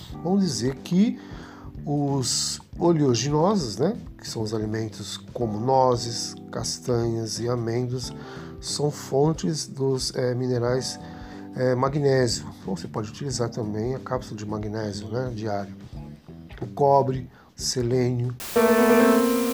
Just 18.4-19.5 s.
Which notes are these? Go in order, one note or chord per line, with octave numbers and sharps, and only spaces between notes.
A3 A#3
A#3
B3
A#3
C4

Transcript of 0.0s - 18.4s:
vão dizer que os oleaginosos, né, que são os alimentos como nozes, castanhas e amêndoas, são fontes dos é, minerais é, magnésio. Então você pode utilizar também a cápsula de magnésio né, diário. O cobre, selênio,